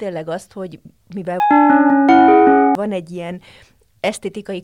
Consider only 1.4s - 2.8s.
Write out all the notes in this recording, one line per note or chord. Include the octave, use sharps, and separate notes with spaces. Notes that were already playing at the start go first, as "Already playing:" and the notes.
Already playing: G#5
D4
C#4
C#4
E4 F#5
G#4
C#4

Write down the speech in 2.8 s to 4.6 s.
van egy ilyen esztétikai